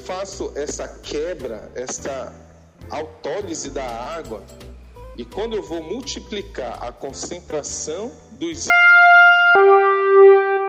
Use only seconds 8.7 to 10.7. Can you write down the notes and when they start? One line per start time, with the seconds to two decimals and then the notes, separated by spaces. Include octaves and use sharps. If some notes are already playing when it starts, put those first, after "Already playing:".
Already playing: F5
9.55 G4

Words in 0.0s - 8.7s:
faço essa quebra, essa autólise da água, e quando eu vou multiplicar a concentração dos